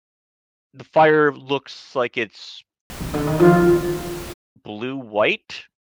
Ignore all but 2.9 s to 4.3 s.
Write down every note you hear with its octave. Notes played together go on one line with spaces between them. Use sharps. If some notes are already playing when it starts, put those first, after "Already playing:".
C3
D3
D#3
F3 F4
D#3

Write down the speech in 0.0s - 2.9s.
the fire looks like it's